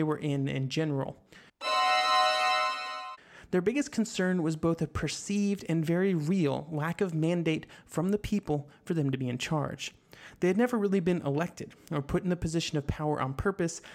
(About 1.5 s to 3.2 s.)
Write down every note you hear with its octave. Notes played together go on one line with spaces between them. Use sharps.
D#5 F#5 C6 E6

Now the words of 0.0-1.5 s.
were in in general.